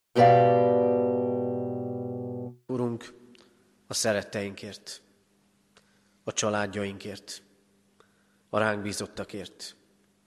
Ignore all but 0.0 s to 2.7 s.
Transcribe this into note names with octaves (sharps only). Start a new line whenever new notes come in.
G#2 B2 G4 B4 D5 F5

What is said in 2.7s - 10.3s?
Urunk, a szeretteinkért, a családjainkért, a ránk bízottakért,